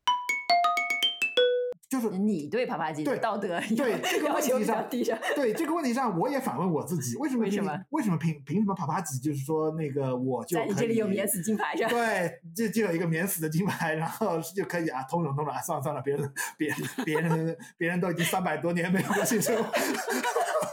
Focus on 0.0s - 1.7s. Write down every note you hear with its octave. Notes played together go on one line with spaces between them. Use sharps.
B5
C#7
F5
D#6
C#7
C#7
G7
E7
B4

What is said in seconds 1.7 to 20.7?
就是你对帕帕吉对道德对 这个问题上，对这个问题上，我也反问我自己：为什么？为什么？为什么凭凭什么帕帕吉就是说那个我就在你这里有免死金牌是吧？对，就就有一个免死的金牌，然后就可以啊， 通融通融啊，算了算了，别人别别人别人都已经三百多年没有过性生活，